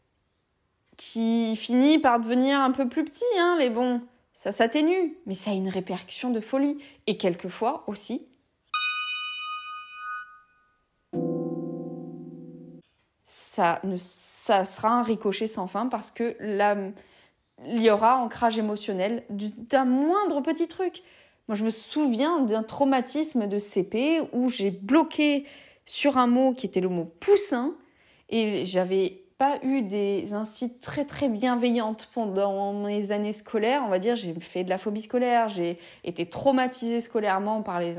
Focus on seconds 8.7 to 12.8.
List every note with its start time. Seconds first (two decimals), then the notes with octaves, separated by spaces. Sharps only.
8.74 D#6 F#6
11.13 E3 F#3 B3 C4 D4 F4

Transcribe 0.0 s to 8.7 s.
qui finit par devenir un peu plus petit, hein, les bons. Ça s'atténue, mais ça a une répercussion de folie. Et quelquefois aussi,